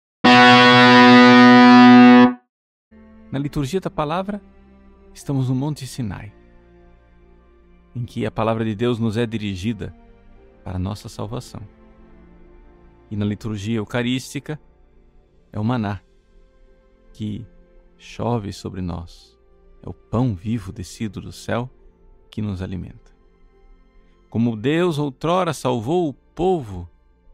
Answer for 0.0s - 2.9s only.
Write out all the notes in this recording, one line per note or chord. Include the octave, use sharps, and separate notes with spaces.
B3 F#4